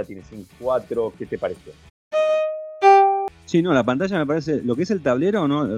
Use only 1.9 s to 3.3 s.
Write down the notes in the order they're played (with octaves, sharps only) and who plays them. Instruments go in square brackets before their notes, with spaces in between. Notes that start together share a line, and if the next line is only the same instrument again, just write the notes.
[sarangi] D#5
G4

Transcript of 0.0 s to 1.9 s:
¿Tienes 4? ¿Qué te pareció?